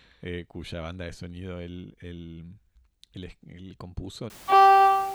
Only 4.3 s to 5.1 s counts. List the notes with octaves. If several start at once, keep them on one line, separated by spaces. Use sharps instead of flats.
G4